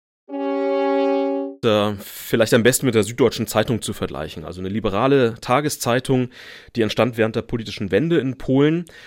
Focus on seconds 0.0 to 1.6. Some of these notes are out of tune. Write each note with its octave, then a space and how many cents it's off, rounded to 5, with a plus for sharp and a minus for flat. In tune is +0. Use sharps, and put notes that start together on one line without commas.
C#4 +0 G4 +0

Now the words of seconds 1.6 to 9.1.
äh, vielleicht am besten mit der Süddeutschen Zeitung zu vergleichen. Also eine liberale Tageszeitung, die entstand während der politischen Wende in Polen.